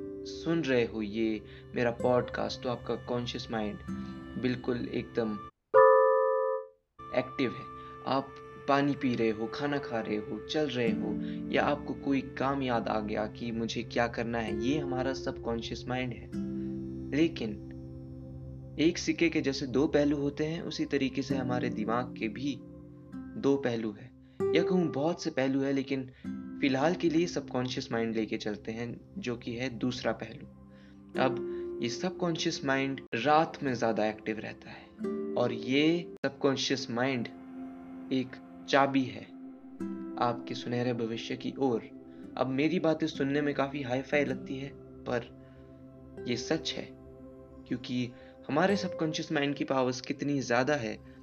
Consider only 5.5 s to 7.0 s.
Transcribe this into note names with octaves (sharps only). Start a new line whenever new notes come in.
A4 C5 B5 D6 D#6 A6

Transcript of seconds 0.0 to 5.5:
सुन रहे हो, ये मेरा पॉडकास्ट तो आपका कॉन्शियस माइंड बिल्कुल एकदम